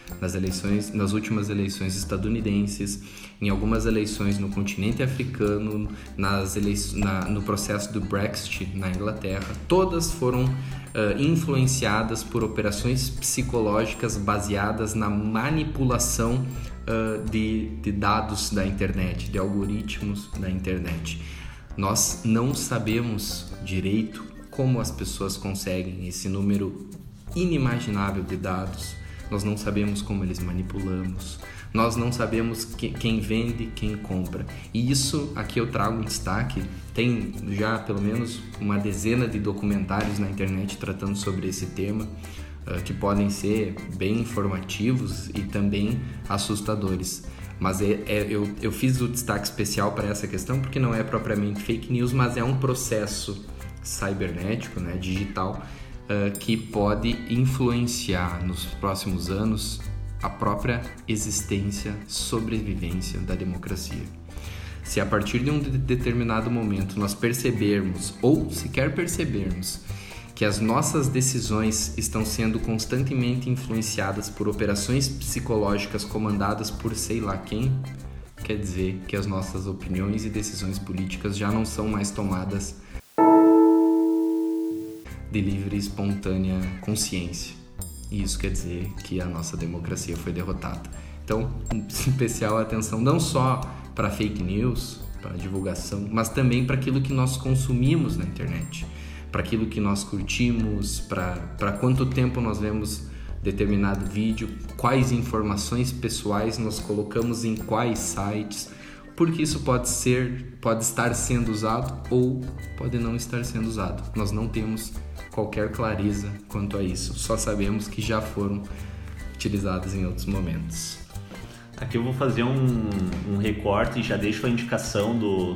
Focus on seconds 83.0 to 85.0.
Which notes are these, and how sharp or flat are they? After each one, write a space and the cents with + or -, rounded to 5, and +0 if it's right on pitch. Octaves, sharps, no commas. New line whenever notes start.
E4 -20 A4 +0 A#5 +35